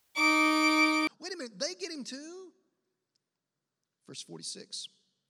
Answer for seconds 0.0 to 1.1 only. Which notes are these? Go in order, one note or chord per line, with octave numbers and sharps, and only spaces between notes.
D#4 D6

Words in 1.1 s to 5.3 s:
Wait a minute, they get him too? Verse 46